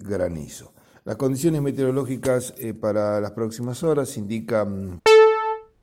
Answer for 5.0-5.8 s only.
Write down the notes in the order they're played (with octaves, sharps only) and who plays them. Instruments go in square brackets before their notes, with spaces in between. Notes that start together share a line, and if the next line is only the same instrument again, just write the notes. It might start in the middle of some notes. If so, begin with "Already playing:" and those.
[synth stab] A4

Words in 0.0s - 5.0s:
granizo. Las condiciones meteorológicas eh, para las próximas horas indican